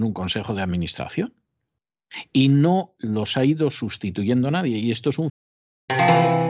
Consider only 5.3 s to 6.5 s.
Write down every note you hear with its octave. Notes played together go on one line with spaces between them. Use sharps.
C3
F3
E3